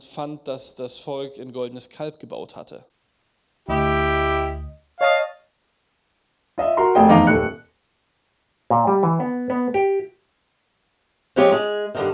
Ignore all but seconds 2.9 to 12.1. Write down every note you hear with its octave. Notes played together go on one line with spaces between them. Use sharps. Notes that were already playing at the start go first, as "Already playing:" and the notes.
D2 E4 G4 D#5
C#5 D#5 F5 A5 D#6
F4 D#5 E5
F#4 A#4 A#5 C6
F1 G#4 D#5 G5
E2 F3 D#4 F5 D6
D#1 A4 F#6 C#7
A#2
G3
E3
B3
B3
G4
F3 G#3 C#4 F4 G4
G#3 G#4
G2 D3 D#3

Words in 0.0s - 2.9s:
fand, dass das Volk ein goldenes Kalb gebaut hatte.